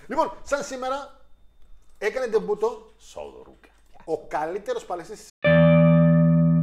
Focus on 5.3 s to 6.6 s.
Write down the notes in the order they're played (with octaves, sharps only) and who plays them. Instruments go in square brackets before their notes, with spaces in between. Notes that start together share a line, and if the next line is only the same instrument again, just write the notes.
[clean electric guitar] E2 D5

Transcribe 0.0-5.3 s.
Λοιπόν, σαν σήμερα έκανε ντεμπούτο Σόδωρούκα. ο καλύτερος παλαιστή